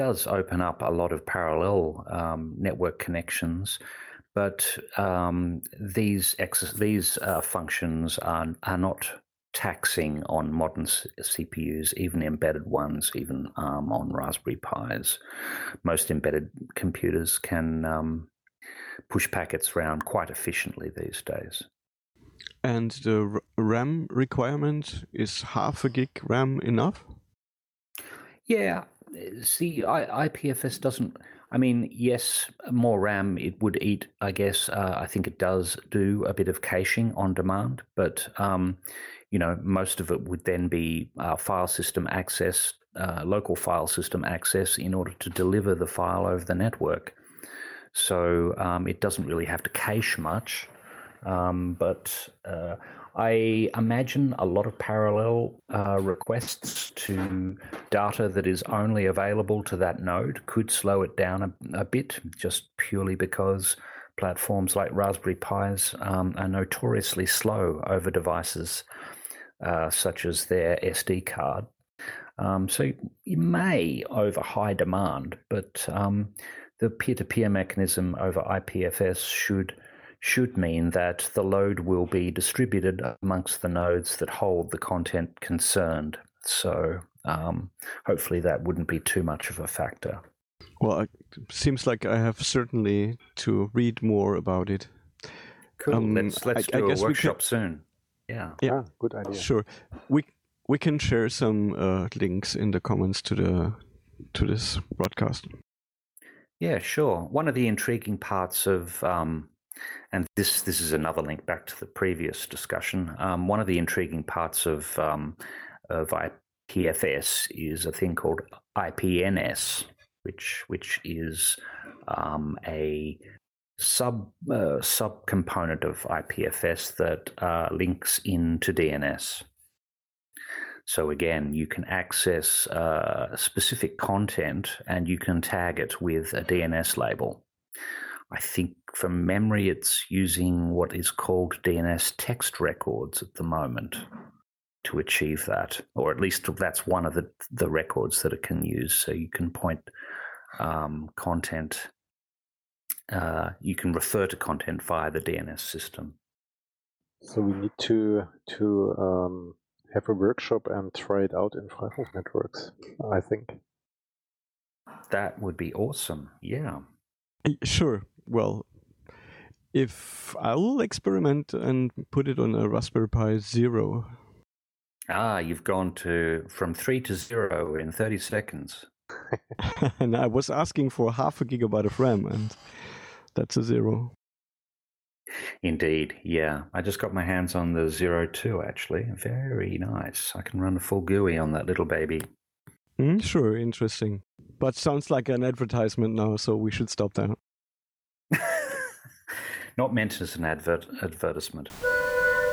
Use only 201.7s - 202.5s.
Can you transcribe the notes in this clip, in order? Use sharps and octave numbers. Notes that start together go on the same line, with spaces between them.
B4 C5 D5 F#6